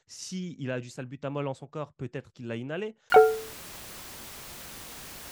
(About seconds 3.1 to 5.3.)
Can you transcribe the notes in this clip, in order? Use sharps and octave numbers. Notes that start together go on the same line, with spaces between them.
A4 F#5 F6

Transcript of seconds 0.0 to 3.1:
Si il a du salbutamol en son corps, peut-être qu'il l'a inhalé,